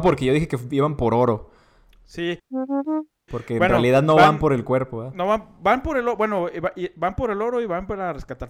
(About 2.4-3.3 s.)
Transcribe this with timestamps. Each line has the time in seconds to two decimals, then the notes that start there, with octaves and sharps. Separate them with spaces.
2.51 C4
2.68 C#4
2.86 D#4